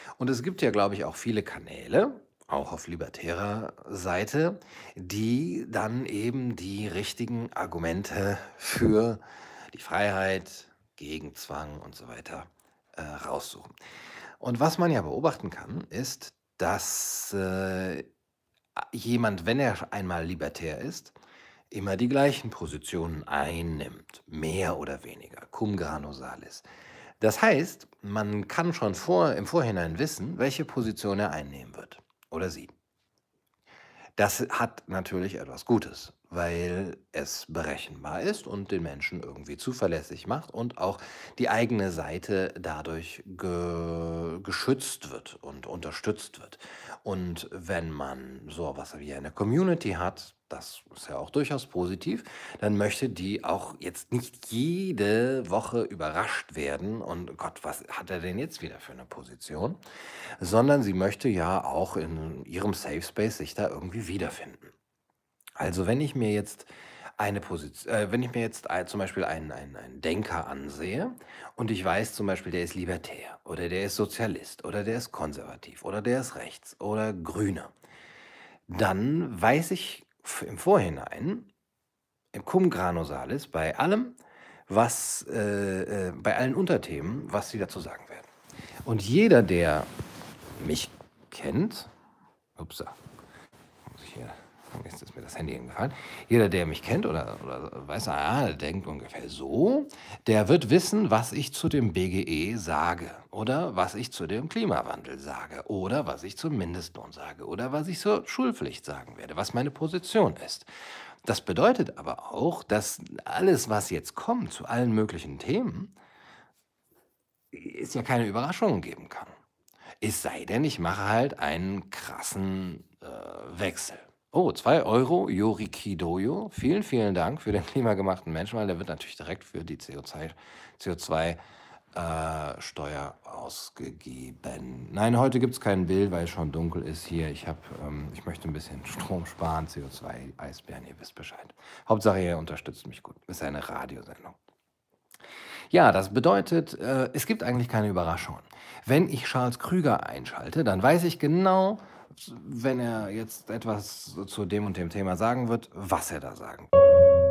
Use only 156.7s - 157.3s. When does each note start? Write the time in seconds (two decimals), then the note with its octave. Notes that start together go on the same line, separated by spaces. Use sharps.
156.73 F2 C#5
156.98 F2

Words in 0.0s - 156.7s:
Und es gibt ja, glaube ich, auch viele Kanäle, auch auf libertärer Seite, die dann eben die richtigen Argumente für die Freiheit, Gegenzwang und so weiter äh, raussuchen. Und was man ja beobachten kann, ist, dass äh, jemand, wenn er einmal libertär ist, immer die gleichen Positionen einnimmt, mehr oder weniger, cum grano salis. Das heißt, man kann schon vor, im Vorhinein wissen, welche Position er einnehmen wird oder sie. Das hat natürlich etwas Gutes, weil es berechenbar ist und den Menschen irgendwie zuverlässig macht und auch die eigene Seite dadurch ge geschützt wird und unterstützt wird. Und wenn man so was wie eine Community hat, das ist ja auch durchaus positiv, dann möchte die auch jetzt nicht jede Woche überrascht werden und Gott, was hat er denn jetzt wieder für eine Position, sondern sie möchte ja auch in ihrem Safe Space sich da irgendwie wiederfinden. Also wenn ich mir jetzt eine Position, äh, wenn ich mir jetzt zum Beispiel einen, einen, einen Denker ansehe und ich weiß zum Beispiel, der ist libertär oder der ist Sozialist oder der ist konservativ oder der ist rechts oder grüner, dann weiß ich im Vorhinein, im Cum grano salis, bei allem, was, äh, äh, bei allen Unterthemen, was sie dazu sagen werden. Und jeder, der mich kennt, ups, muss ich hier, jetzt ist mir das Handy hingefallen, jeder, der mich kennt oder, oder weiß, ah, denkt ungefähr so, der wird wissen, was ich zu dem BGE sage oder was ich zu dem Klimawandel sage oder was ich zum Mindestlohn sage oder was ich zur Schulpflicht sagen werde, was meine Position ist. Das bedeutet aber auch, dass alles, was jetzt kommt zu allen möglichen Themen, es ja keine Überraschungen geben kann. Es sei denn, ich mache halt einen krassen äh, Wechsel. Oh, 2 Euro, Yori Kidoyo. Vielen, vielen Dank für den klimagemachten Menschen, weil der wird natürlich direkt für die CO2, CO2 äh, Steuer ausgegeben. Nein, heute gibt es kein Bild, weil es schon dunkel ist hier. Ich, hab, ähm, ich möchte ein bisschen Strom sparen, CO2, Eisbären, ihr wisst Bescheid. Hauptsache, ihr unterstützt mich gut. Ist eine Radiosendung. Ja, das bedeutet, äh, es gibt eigentlich keine Überraschungen. Wenn ich Charles Krüger einschalte, dann weiß ich genau, wenn er jetzt etwas zu dem und dem Thema sagen wird, was er da sagen